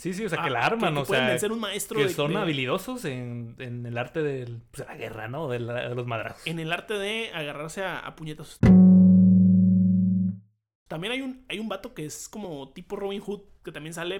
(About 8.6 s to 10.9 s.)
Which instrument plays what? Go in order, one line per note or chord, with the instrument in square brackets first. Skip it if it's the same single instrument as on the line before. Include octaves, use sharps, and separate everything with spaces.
[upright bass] G#2 F#3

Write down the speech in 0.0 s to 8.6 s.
Sí, sí, o sea, que la arman, que o pueden sea. vencer un maestro que de- son de- habilidosos en, en el arte del, pues, de la guerra, ¿no? De, la- de los madrazos. En el arte de agarrarse a, a puñetazos.